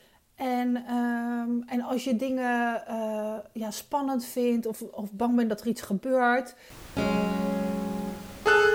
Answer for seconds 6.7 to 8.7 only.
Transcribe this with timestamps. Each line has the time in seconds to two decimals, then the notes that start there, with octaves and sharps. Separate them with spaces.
6.97 F#3 G#3 C#4
8.46 G#4 A4 F#6